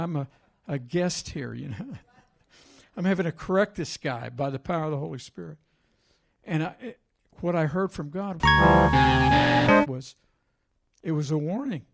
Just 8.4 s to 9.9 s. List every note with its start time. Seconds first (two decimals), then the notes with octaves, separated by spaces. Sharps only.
8.43 D2 A#5 C#6 G#6
8.58 E3 F3 G3
8.93 C3 G#5
9.31 B2 D4
9.68 G#3 D4 C5 D#5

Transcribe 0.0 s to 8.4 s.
I'm a, a guest here, you know. I'm having to correct this guy by the power of the Holy Spirit. And I, what I heard from God